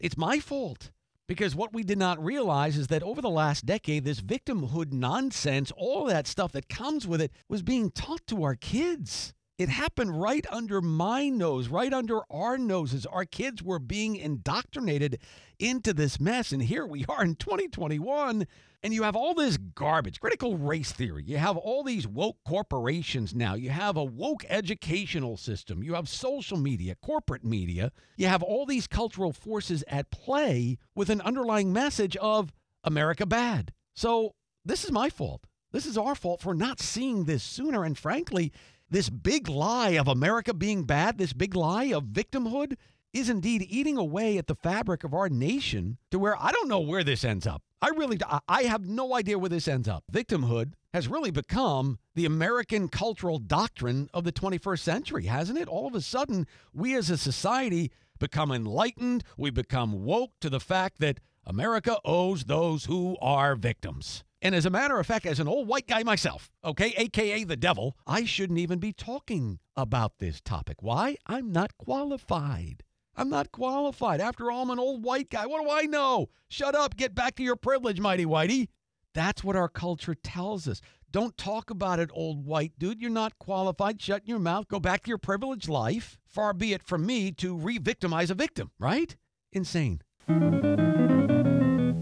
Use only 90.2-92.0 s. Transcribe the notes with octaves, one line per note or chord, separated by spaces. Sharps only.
E3 D#4
G#2 D4
C#4
G#2 D4
E3 D#4
E3 B3
G#2 C4
C#4
B2 D4
E2 C#4
E2 C4
B2 B3